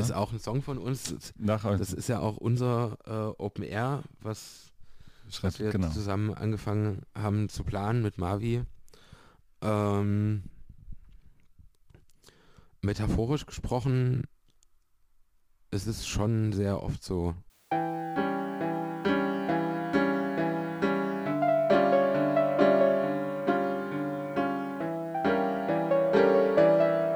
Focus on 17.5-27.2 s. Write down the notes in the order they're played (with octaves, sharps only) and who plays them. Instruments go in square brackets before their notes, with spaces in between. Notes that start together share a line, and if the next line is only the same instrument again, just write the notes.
[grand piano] E3 [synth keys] G5
[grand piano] G3 C#4
E3
G3 C#4
[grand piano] E3 [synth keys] F5
[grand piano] G3 C#4
E3
G3 C#4
[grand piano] D3 [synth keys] E5
[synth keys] F5
E5
[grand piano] G3 C#4 F4 [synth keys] D5
[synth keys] C#5
[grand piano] D3
[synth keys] E5
[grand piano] G3 C#4 F4 [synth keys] D5
[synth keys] C#5
[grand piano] D3
G3 C#4 F4
D3
G3 C#4 F4
[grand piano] E3 [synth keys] E5
[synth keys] G5
[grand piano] G3 C#4 G4 A#4 [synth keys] F5
[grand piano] E3 [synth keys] D5
[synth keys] C#5
[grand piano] G3 C#4 G4 A#4 [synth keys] A4
[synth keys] C#5
[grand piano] E3 [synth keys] D5
[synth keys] E5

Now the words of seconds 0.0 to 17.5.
ist auch ein Song von uns. Nach, Das ist ja auch unser äh, Open Air, was, was wir genau. zusammen angefangen haben zu planen mit Mavi. Ähm, metaphorisch gesprochen, es ist schon sehr oft so.